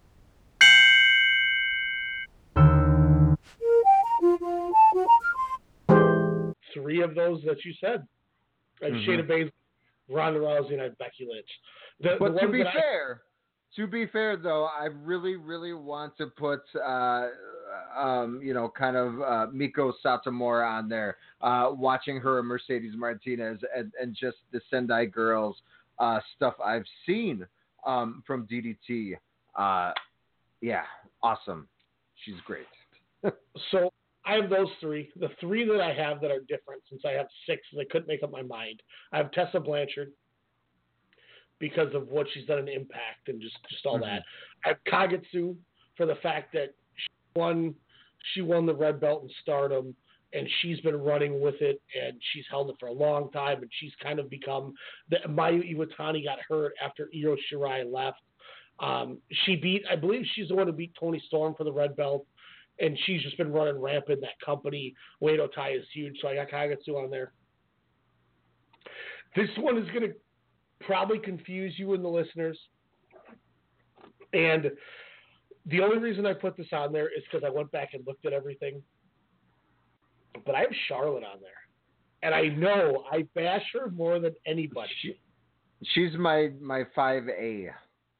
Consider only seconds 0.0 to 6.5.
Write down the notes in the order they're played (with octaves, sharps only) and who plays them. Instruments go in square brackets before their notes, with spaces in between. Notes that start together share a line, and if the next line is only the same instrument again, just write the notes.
[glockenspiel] G6 C7 C#7 F#7
[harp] D#2 D3 G5 E6 C#7 E7
[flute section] A#4
G5
A#5
F4
F4
A5
F#4
A#5
F6
C6
[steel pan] E3 G#3 G4 C5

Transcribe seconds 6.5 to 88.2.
three of those that you said. I have Mhm. Shayna Baszler, Ronda Rousey, and I Becky Lynch. The, But the to be that I- fair, to be fair though, I really, really want to put, uh, um, you know, kind of uh, Meiko Satomura on there, uh, watching her and Mercedes Martinez and, and just the Sendai Girls uh, stuff I've seen um, from DDT. Uh, yeah, awesome. She's great. So I have those three. The three that I have that are different, since I have six, and I couldn't make up my mind. I have Tessa Blanchard because of what she's done in Impact and just just all that. I have Kagetsu for the fact that she won she won the red belt in Stardom, and she's been running with it, and she's held it for a long time, and she's kind of become the Mayu Iwatani got hurt after Io Shirai left. Um, she beat, I believe, she's the one who beat Toni Storm for the red belt and she's just been running rampant in that company. Oedo Tai is huge, so I got Kagetsu on there. This one is going to probably confuse you and the listeners. And the only reason I put this on there is because I went back and looked at everything. But I have Charlotte on there. And I know I bash her more than anybody. She's my my five A.